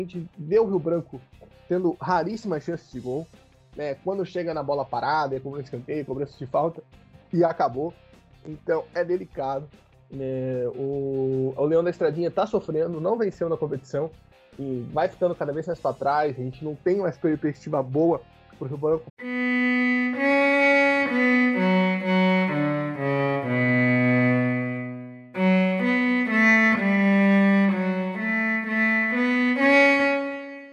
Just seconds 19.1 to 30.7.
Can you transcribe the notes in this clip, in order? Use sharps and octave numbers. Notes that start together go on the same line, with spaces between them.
B3
C#4
B3
F#3
F#3
D3
C#3
B2
F#3
B3
A3
G3
F#3
A3
A3
B3
C#4